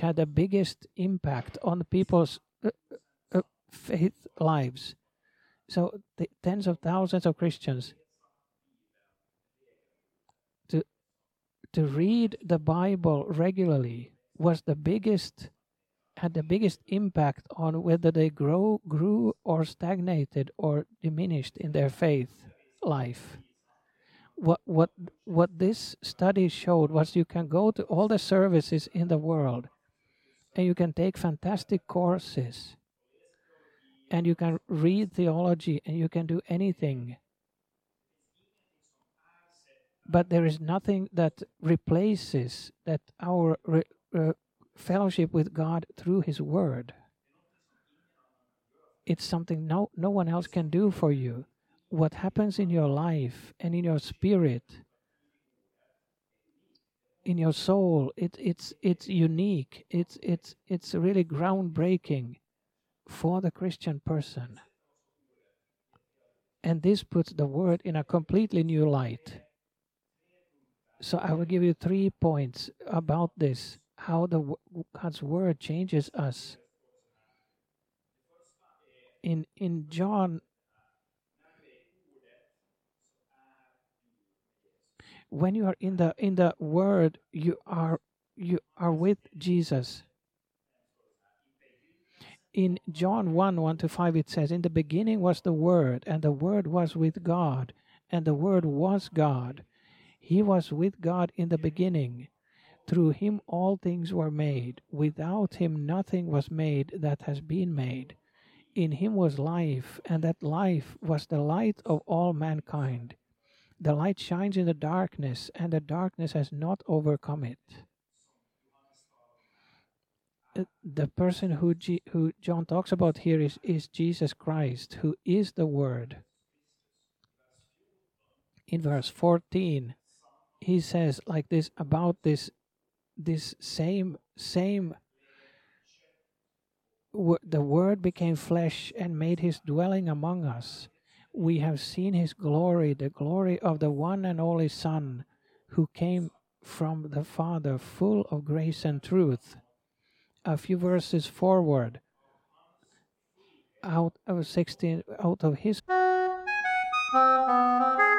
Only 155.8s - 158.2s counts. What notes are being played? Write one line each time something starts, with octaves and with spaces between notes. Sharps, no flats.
F#4
G#5
F#5
D#6
C4
B3
C4
G#4